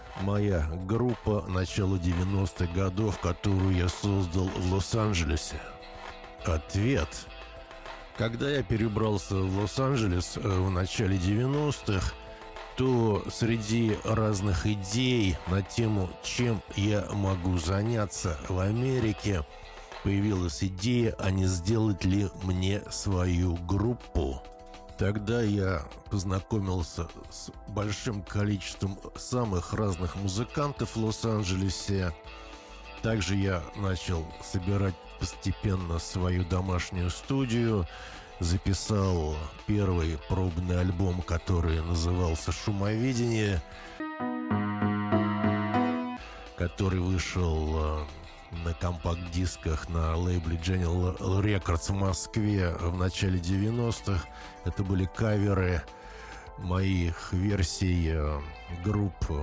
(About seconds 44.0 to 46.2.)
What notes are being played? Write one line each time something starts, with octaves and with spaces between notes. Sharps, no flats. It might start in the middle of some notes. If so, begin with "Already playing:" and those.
Already playing: D#4
B3
G#2
G#2
G#2 E4
G#2
B3